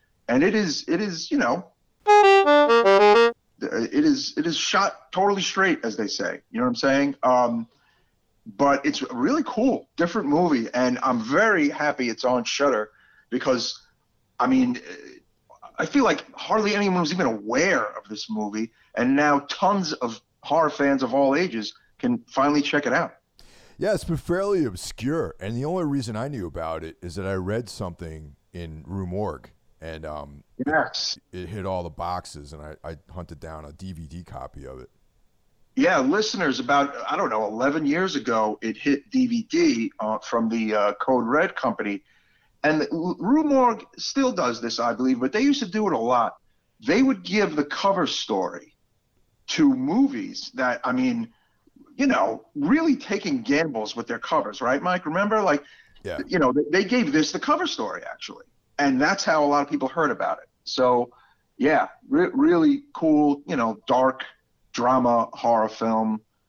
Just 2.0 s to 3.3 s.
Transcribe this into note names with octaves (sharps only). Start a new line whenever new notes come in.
G#4
G4
D4
A#3
G3
G#3
A#3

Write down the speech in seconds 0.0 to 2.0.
and it is it is you know